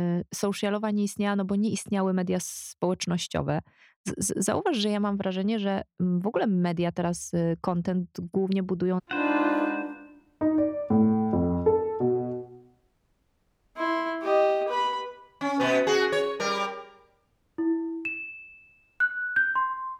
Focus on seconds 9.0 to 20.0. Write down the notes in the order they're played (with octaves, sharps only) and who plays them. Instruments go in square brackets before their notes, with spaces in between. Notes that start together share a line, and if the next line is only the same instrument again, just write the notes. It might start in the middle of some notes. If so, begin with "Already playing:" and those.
[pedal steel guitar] G#3 C5 F#5 [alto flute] D4 [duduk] D#4 [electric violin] F4 B4
[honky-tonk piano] D#4
D5
A2
F2
A4
B2
[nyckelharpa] E4 C6
G4 D#5
B4 B5
[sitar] C#4
B2 B3
F#4 G#4
C#5
G3 A#4
[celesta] E4
E7
F#6
G6
C6